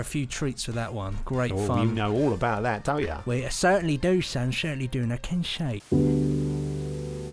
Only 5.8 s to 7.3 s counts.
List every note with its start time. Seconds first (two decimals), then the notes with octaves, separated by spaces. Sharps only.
5.92 D2 D3 G3 B3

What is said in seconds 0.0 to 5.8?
few treats with that one. Great Oh, fun. you know all about that, don't you? We certainly do, son. Certainly do, and I can say